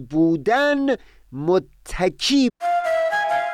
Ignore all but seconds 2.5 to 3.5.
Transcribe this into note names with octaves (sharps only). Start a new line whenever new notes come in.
F5
E5
G#5
F5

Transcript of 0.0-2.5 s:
بودن متکی